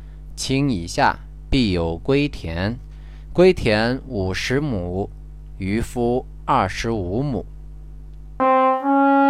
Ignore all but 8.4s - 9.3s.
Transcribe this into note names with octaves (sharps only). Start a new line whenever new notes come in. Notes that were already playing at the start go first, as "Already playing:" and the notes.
Already playing: C4
C#4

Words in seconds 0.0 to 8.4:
卿以下必有归田，归田五十亩，渔夫二十五亩。